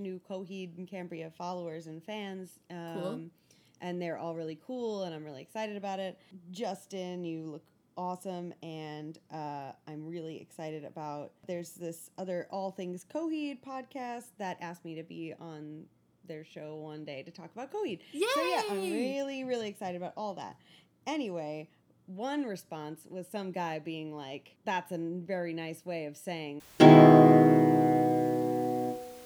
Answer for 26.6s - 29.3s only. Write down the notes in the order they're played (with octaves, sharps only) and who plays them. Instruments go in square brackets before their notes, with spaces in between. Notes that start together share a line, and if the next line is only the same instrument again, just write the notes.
[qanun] B2 D#3 G#3 E4